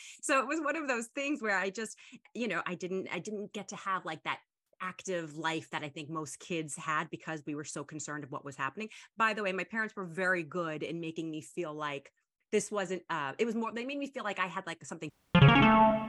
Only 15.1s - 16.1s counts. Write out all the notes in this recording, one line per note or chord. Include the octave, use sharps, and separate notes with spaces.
F3
C#3
A#3
C#4
A3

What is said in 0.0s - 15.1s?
So it was one of those things where I just, you know, I didn't, I didn't get to have like that active life that I think most kids had because we were so concerned of what was happening. By the way, my parents were very good in making me feel like this wasn't uh it was more they made me feel like i had like something